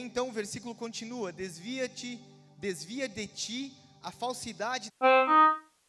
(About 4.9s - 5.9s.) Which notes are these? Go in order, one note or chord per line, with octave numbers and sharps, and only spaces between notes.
C4
D#4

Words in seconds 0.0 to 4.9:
então o versículo continua: desvia-te, desvia de ti a falsidade